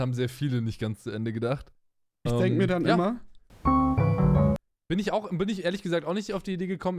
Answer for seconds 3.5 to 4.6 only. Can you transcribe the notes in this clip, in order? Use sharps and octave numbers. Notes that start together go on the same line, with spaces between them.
D2 C4 C#6
G#2 C#3 E3 B4 D7
A#1 D3 F#3
C#2 F#2 G#3 C#5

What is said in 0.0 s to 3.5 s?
haben sehr viele nicht ganz zu Ende gedacht. Ich Ähm, denke mir dann ja, immer,